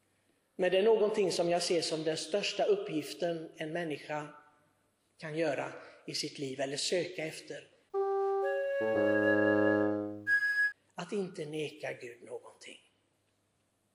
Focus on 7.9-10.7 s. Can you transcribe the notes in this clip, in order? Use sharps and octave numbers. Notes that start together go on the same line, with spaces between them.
G4
C#5
A2
G#2
G#6